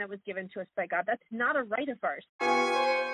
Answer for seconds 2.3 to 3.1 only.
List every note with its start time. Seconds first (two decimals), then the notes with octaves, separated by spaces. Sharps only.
2.41 B3 F4 G4 G#5 C#6
2.75 C5